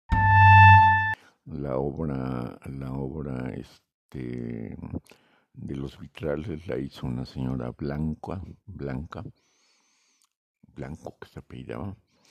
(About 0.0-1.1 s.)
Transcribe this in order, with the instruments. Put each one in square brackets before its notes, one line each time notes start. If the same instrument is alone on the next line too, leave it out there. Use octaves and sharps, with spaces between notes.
[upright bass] G2 [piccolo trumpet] A5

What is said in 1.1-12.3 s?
La obra, la obra, este de los vitrales la hizo una señora blanca, blanca, blanco que se apellidaba,